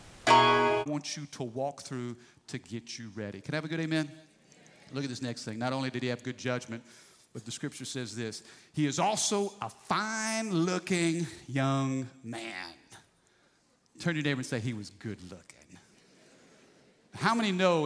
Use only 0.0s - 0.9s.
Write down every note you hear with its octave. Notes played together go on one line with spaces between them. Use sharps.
B2 E4 G#4 D#5 A#5 C#6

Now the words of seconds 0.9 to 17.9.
wants you to walk through to get you ready. Can I have a good amen? amen? Look at this next thing. Not only did he have good judgment, but the scripture says this He is also a fine looking young man. Turn to your neighbor and say, He was good looking. How many know